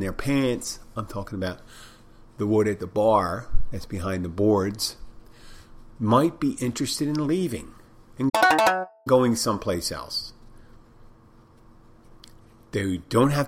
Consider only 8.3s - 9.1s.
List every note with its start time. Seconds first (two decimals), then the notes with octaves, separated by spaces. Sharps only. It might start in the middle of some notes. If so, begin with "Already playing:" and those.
8.34 A3
8.42 F#4
8.50 D#3
8.58 A3
8.67 F#3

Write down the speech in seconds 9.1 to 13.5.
going someplace else. They don't have